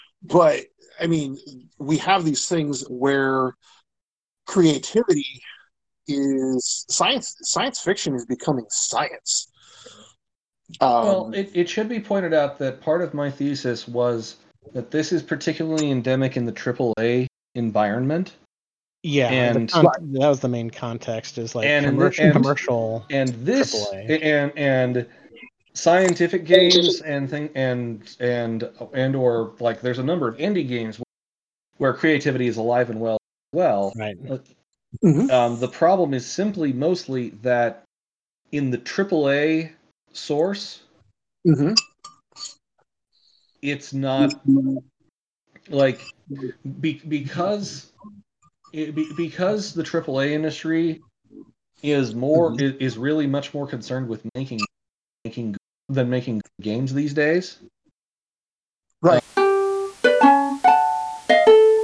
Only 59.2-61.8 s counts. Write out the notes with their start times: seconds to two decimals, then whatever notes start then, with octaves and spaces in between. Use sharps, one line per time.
59.37 G4
60.04 B4 D5
60.21 C#4 A5
60.64 F#5 A5
61.29 D#5 F5
61.47 A4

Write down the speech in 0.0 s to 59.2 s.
But I mean, we have these things where creativity is science. Science fiction is becoming science. Um, Well, it, it should be pointed out that part of my thesis was that this is particularly endemic in the AAA environment. Yeah, And- con- that was the main context. Is like And commercial, and- commercial. And this AAA. and and scientific games and thing and and and or like there's a number of indie games where creativity is alive and well well. Right. mhm. Um, the problem is simply mostly that in the AAA source, Mhm. it's not like be, because it, be, because the AAA industry is more is, is really much more concerned with making making than making games these days. Right.